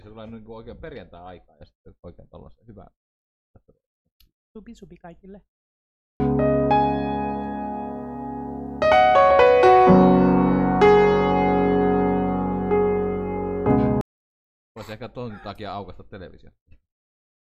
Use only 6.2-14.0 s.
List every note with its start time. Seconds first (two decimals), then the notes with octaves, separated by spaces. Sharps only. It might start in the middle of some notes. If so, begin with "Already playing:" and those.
Already playing: C#2 C#3 G#3 B3
6.39 D#5
6.71 G#5
8.82 D#5
8.92 F#5
9.15 C#5
9.30 C#5
9.39 B4
9.63 F#4
9.87 F#1 F#2 F#3 B3
10.81 G#4
12.71 G#4
13.66 C#2 B2 G#3 B3 G#4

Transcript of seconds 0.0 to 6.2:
Se tulee niin kuin oikein perjantai-aikaa ja sitten oikein tollasen hyvää. Supi supi kaikille.